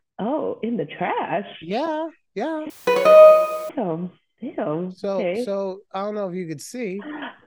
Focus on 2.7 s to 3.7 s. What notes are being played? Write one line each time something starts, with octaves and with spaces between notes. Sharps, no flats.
B4
C#5
D#5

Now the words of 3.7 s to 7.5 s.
Damn. Damn. So, okay. so I don't know if you could see.